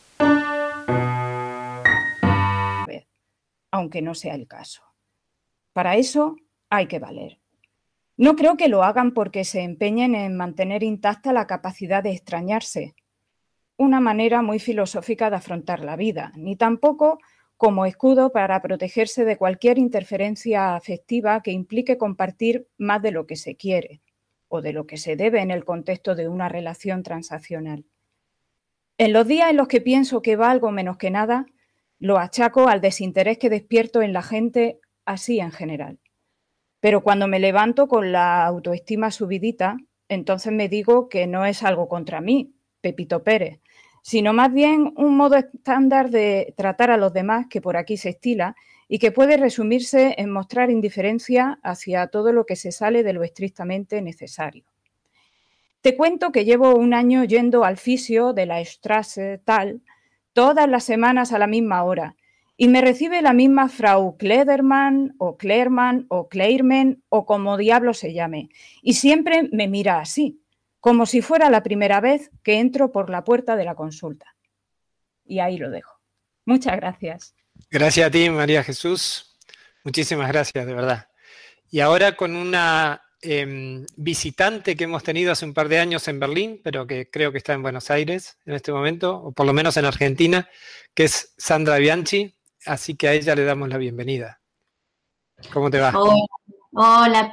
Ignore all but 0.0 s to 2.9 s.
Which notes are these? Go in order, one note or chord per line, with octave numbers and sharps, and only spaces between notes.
D4
B2
A#6
G2